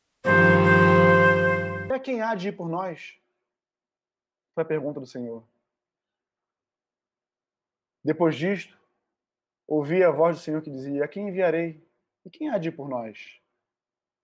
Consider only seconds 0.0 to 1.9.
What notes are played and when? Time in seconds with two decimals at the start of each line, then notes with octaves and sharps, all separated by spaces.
0.25 G2 D#3 F3 C5
0.64 C5